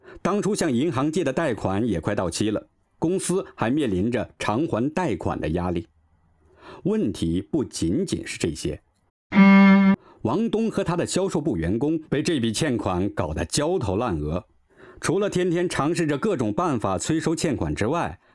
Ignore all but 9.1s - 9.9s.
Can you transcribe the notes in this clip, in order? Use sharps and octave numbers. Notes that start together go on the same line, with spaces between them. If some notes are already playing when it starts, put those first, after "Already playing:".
G3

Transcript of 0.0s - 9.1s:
当初向银行借的贷款也快到期了，公司还面临着偿还贷款的压力。问题不仅仅是这些，